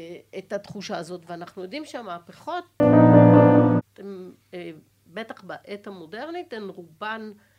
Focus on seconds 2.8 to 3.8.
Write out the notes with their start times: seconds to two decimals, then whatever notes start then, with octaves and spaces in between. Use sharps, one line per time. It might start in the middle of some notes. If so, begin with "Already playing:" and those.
Already playing: A#2 F3 B3 D4
2.93 D#4
3.13 D4
3.34 D4
3.55 D4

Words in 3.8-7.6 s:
הם, אה, בטח בעת המודרנית, הן רובן